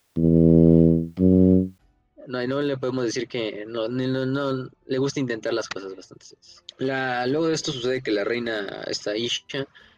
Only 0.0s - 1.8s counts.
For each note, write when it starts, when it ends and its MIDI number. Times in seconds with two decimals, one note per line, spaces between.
0.17 1.04 40
1.19 1.60 42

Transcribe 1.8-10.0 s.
No, no le podemos decir que no, no, le gusta intentar las cosas bastante. La, luego de esto sucede que la reina, esta Isha,